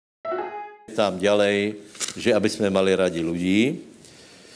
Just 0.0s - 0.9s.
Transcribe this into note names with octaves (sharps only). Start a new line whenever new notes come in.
E5
F#4
G#4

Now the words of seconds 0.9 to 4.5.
tam ďalej, že aby jsme mali radi lidí,